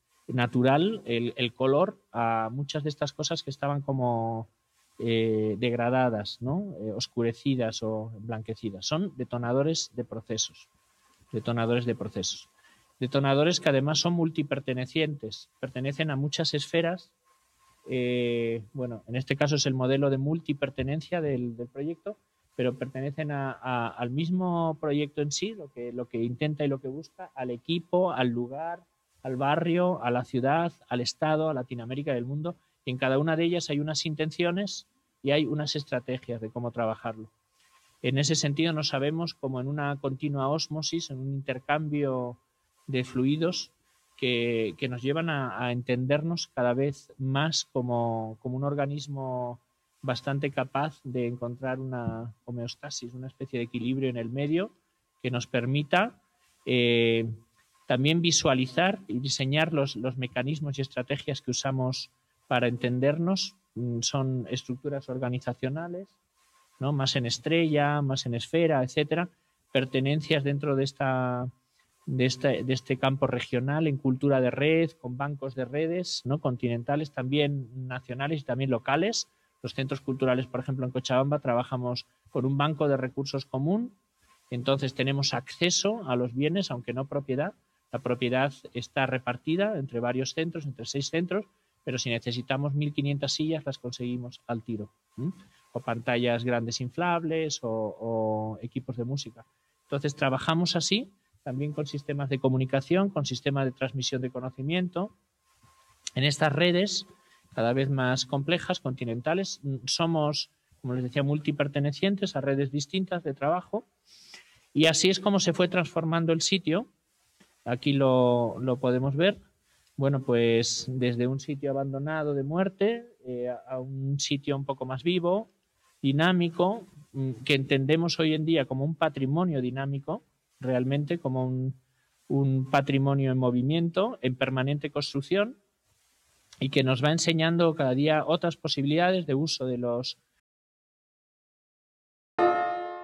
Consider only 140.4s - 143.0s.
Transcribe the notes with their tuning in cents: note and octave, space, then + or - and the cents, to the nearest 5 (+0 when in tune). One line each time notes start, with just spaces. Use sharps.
F4 +25 A4 -40 D#5 -25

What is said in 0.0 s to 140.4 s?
natural el color a muchas de estas cosas que estaban como eh, degradadas, ¿no? Eh, oscurecidas o blanquecidas. Son detonadores de procesos. Detonadores de procesos. Detonadores que además son multipertenecientes, pertenecen a muchas esferas. Eh, bueno, en este caso es el modelo de multipertenencia del, del proyecto, pero pertenecen al mismo proyecto en sí, lo que, lo que intenta y lo que busca, al equipo, al lugar, al barrio, a la ciudad, al Estado, a Latinoamérica y al mundo. Y en cada una de ellas hay unas intenciones y hay unas estrategias de cómo trabajarlo. En ese sentido nos sabemos como en una continua ósmosis, en un intercambio de fluidos que, nos llevan a, entendernos cada vez más como, un organismo bastante capaz de encontrar una homeostasis, una especie de equilibrio en el medio que nos permita eh, también visualizar y diseñar los, los mecanismos y estrategias que usamos para entendernos Mm, son estructuras organizacionales, ¿no? más en estrella, más en esfera, etcétera, pertenencias dentro de esta de este, campo regional en cultura de red, con bancos de redes, ¿no? continentales, también nacionales y también locales. Los centros culturales, por ejemplo, en Cochabamba trabajamos con un banco de recursos común, entonces tenemos acceso a los bienes, aunque no propiedad. La propiedad está repartida entre varios centros, entre seis centros, pero si necesitamos 1.500 sillas las conseguimos al tiro. O pantallas grandes inflables o, equipos de música. Entonces trabajamos así, también con sistemas de comunicación, con sistemas de transmisión de conocimiento. En estas redes, cada vez más complejas, continentales, somos, como les decía, multipertenecientes a redes distintas de trabajo. Y así es como se fue transformando el sitio. Aquí lo, lo podemos ver bueno, pues desde un sitio abandonado de muerte eh, a un sitio un poco más vivo, dinámico, mm, que entendemos hoy en día como un patrimonio dinámico, realmente como un, patrimonio en movimiento, en permanente construcción, y que nos va enseñando cada día otras posibilidades de uso de los,